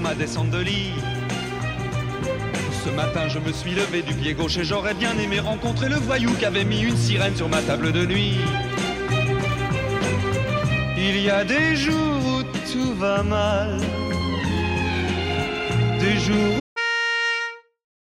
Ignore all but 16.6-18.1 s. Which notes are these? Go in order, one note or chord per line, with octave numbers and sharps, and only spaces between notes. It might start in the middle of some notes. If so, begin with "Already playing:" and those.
A#4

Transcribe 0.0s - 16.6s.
ma descente de lit. Ce matin, je me suis levé du pied gauche et j'aurais bien aimé rencontrer le voyou qui avait mis une sirène sur ma table de nuit. Il y a des jours où tout va mal, des jours